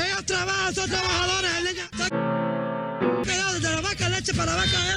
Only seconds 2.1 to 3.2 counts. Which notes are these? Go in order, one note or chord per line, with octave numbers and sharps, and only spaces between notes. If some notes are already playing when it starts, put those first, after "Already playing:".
Already playing: C3 E3 A3 C#4
A#2 F#3 B3